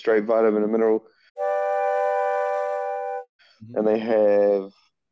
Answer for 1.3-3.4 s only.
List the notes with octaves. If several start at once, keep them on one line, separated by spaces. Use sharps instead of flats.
B4 D5 G5